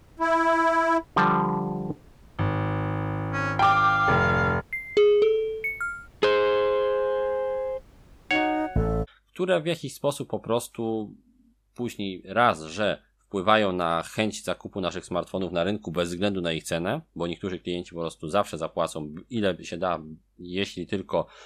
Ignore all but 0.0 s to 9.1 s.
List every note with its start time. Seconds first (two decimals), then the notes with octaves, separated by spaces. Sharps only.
0.20 E4
1.16 D3 F3 G3 G5 A5
2.39 G#1
3.33 C#4
3.59 F5 G5 D6
4.08 F1
4.73 C7
4.97 G#4
5.22 A4
5.64 C#7
5.81 F6
6.23 G#4 C5
8.31 D#4 F#4 C#5 F#5
8.76 A1 A4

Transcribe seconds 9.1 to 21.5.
które w jakiś sposób po prostu później raz, że wpływają na chęć zakupu naszych smartfonów na rynku bez względu na ich cenę, bo niektórzy klienci po prostu zawsze zapłacą ile się da, jeśli tylko